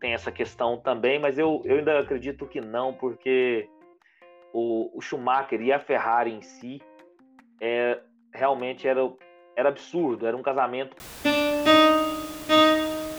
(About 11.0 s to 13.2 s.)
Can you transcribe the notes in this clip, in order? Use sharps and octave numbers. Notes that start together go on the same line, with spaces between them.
D4
D#4
D#4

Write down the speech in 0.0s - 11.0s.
tem essa questão também, mas eu, eu ainda acredito que não, porque o, o Schumacher e a Ferrari em si é, realmente era, era absurdo, era um casamento